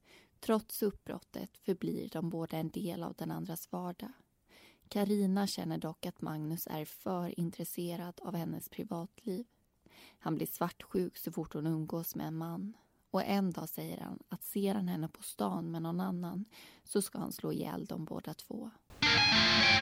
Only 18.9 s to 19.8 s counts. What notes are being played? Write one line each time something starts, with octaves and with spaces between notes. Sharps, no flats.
D4 A#4
G#5
A3 F4
C#5 G5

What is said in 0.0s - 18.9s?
Trots uppbrottet förblir de båda en del av den andras vardag. Karina känner dock att Magnus är för intresserad av hennes privatliv. Han blir svartsjuk så fort hon umgås med en man. Och en dag säger han att ser han henne på stan med någon annan så ska han slå ihjäl dem båda två.